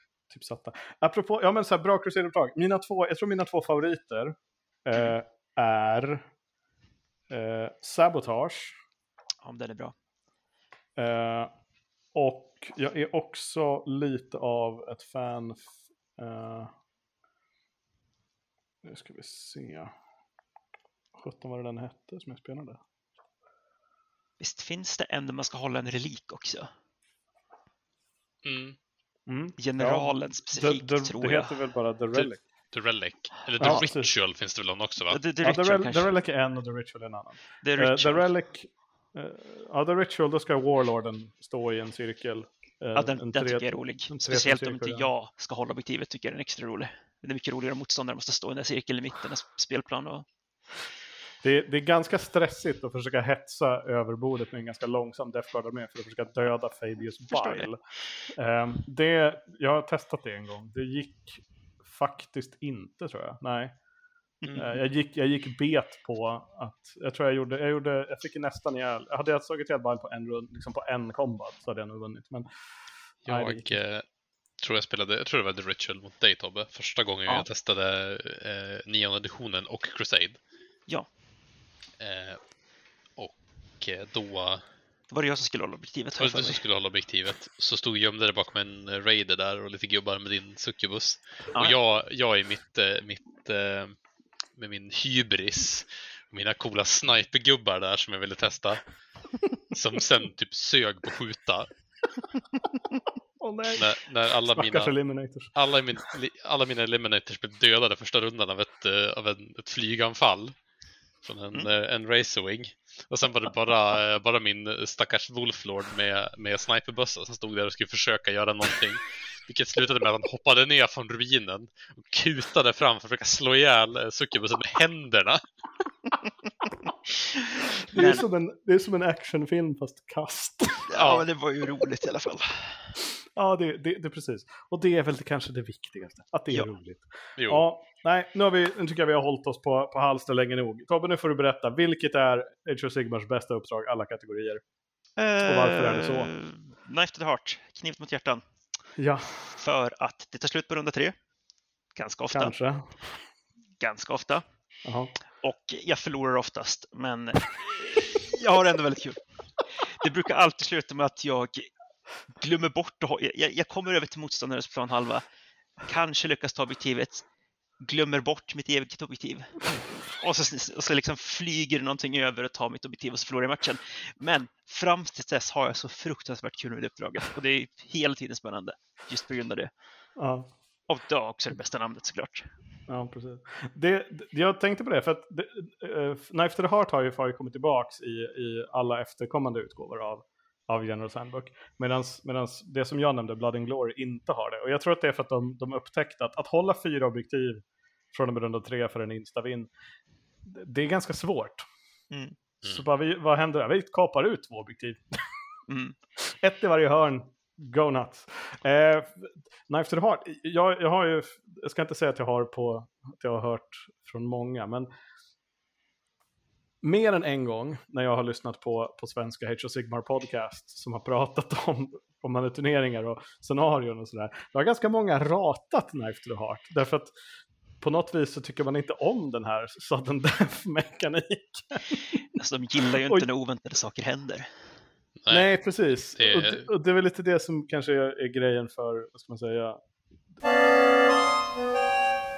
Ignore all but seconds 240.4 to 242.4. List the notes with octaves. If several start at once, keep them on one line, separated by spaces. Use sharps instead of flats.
B3 C#4 D5 F5 A5
C6 D#6
B3
C#5 G5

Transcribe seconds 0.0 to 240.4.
tipsatta. Apropå, ja men så här, bra Crusader-uppdrag. Mina två, jag tror mina två favoriter eh, är eh, Sabotage Ja, den är bra. Eh, och jag är också lite av ett fan. Eh, nu ska vi se. 17 vad det den hette som jag spelade. Visst finns det en där man ska hålla en relik också? Mm. Mm. Generalen Ja, specifikt, det, det, tror det jag. heter väl bara The Relic. The Relic. Eller The Ja. Ritual finns det väl någon också va? The, the ja, Ritual The, Rel- kanske. The Relic är en och The Ritual är en annan. The Eh, Ritual. The Relic, ja The Ritual, då ska Warlorden stå i en cirkel. eh, ja, den, en den tre- tycker jag är rolig. Speciellt om inte jag ska hålla objektivet tycker jag den är extra rolig. Det är mycket roligare om motståndaren måste stå i den där cirkeln i mitten av spelplan. Och... Det, det är ganska stressigt att försöka hetsa över bordet med en ganska långsam Death Guard-armé för att försöka döda Fabius Bile. Ehm, det, jag har testat det en gång. Det gick faktiskt inte tror jag. Nej. Mm. Eh, jag, gick, jag gick bet på att, jag tror jag gjorde, jag gjorde, jag fick nästan ihjäl, hade jag slagit ihjäl Bile på en rund, liksom på en combat så hade jag nog vunnit. Men, nej, det Jag gick eh, tror jag spelade, jag tror det var The Ritual mot dig Tobbe. Första gången Ja. jag testade eh, nionde editionen och Crusade. Ja, Eh, och eh, då, det var det jag som skulle hålla objektivet. för jag för du som skulle hålla objektivet, så stod gömde det bakom en raider där och lite gubbar med din succubus. Ja, Och jag, jag är mitt, eh, mitt med min hybris, mina coola snipergubbar där som jag ville testa. Som sen typ sög på skjuta. Nej! När, när alla Stackars mina, alla, min, alla mina eliminators blev dödade första rundan av ett, eh, av en, ett flyganfall. Från en, Mm. eh, en racerwing. Och sen var det bara, eh, bara min stackars Wolflord med, med sniperbössa som stod där och skulle försöka göra någonting. Vilket slutade med att han hoppade ner från ruinen och kutade fram för att försöka slå ihjäl eh, succubusen med händerna. Det är, som en, det är som en actionfilm fast kast. Ja, men det var ju roligt i alla fall. Ja, det, det, det är precis. Och det är väl kanske det viktigaste, att det är Ja. roligt. Jo, Ja, nej, nu, har vi, nu tycker jag vi har hållit oss på, på halster länge nog. Tobbe, nu får du berätta. Vilket är Age of Sigmars bästa uppdrag, alla kategorier? Och varför är det så? Eh, Knife to the heart, kniv mot hjärtan. Ja, För att det tar slut på runda tre. Ganska ofta. kanske. Ganska ofta. Jaha. Och jag förlorar oftast, men jag har ändå väldigt kul. Det brukar alltid sluta med att jag glömmer bort att ha, jag, jag kommer över till motståndarens planhalva, kanske lyckas ta objektivet, glömmer bort mitt eget objektiv. Och så, och så liksom flyger någonting över och tar mitt objektiv och så förlorar jag matchen. Men fram till dess har jag så fruktansvärt kul med uppdraget och det är hela tiden spännande just på grund av det. Ja. Och är också det bästa namnet såklart. Ja, precis. Det, det- jag tänkte på det, för att det, eh, Knife to the Heart har ju kommit tillbaks i, i alla efterkommande utgåvor av, av General Handbook. Medan det som jag nämnde, Blood and Glory, inte har det. Och jag tror att det är för att de, de upptäckte att, att hålla fyra objektiv från och med runda tre för en instavin, det- det är ganska svårt. Mm. Så bara, vi, vad händer där? Vi kapar ut två objektiv. Mm. Ett i varje hörn. Go nuts. Eh, Knife to the Heart. Jag, jag har ju, jag ska inte säga att jag har på, att jag har hört från många, men mer än en gång när jag har lyssnat på, på svenska H.O. Sigmar podcast som har pratat om, om alla turneringar och scenarion och sådär. Det har ganska många ratat Knife to the Heart. Därför att på något vis så tycker man inte om den här sudden death-mekanik. Alltså, de gillar ju inte när oväntade saker händer. Nej. Nej, precis. Det- Och, det, och det är väl lite det som kanske är, är grejen för, vad ska man säga,